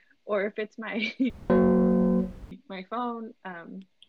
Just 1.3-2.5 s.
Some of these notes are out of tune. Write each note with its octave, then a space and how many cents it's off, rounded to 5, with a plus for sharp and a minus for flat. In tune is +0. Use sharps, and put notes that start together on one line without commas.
F#3 +0 A#3 +0 C5 -40